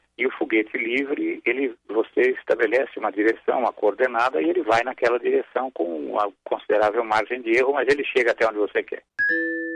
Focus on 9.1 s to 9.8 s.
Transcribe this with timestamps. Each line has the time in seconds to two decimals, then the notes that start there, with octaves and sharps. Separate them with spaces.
9.19 G#6
9.29 E4 B4 A6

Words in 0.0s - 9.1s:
E o foguete livre, ele, você estabelece uma direção, uma coordenada, e ele vai naquela direção com uma considerável margem de erro, mas ele chega até onde você quer.